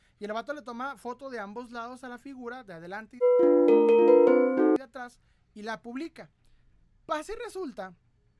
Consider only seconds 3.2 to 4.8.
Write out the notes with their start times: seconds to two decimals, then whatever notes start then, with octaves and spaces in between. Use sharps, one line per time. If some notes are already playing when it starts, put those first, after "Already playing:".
Already playing: B4
3.39 D4 F4
3.68 A3 A#4
3.89 A#4
3.99 D4 F4
4.08 B4
4.27 C4 C5
4.57 D#4 F#4 A4